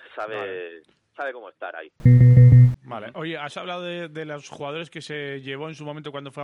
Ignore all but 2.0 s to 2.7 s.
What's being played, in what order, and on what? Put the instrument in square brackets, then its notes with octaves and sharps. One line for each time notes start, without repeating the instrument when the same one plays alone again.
[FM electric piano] B2
B2
B2
B2